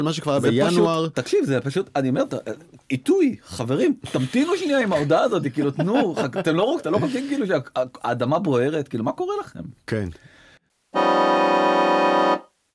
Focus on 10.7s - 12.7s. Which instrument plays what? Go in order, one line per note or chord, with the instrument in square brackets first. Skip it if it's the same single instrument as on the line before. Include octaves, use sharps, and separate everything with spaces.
[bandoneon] F3 G3 B3 C#4 D#4 D#5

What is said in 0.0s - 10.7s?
מה שכבר היה בינואר. פשוט, תקשיב זה פשוט אני אומר עיתוי חברים תמתינו שנייה עם ההודעה הזאת כאילו תנו אתם לא אתה לא חושבים כאילו שהאדמה בוערת כאילו מה קורה לכם כן.